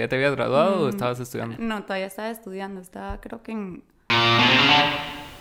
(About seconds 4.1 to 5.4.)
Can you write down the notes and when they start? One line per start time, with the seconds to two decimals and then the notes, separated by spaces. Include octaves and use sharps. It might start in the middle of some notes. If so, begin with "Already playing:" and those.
Already playing: A#2
4.39 B2
4.49 C3
4.59 C#3
4.69 D3